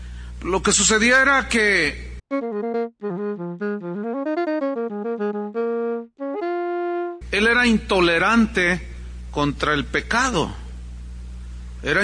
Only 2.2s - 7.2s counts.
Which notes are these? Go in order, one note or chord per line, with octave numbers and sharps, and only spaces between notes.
C#4
A#3
G#3
A#3
A#3
G#3
F3
G#3
F3
G#3
F3
G#3
A#3
C#4
D#4
F4
D#4
C#4
A#3
G#3
A#3
G#3
G#3
A#3
C#4
G#4
F4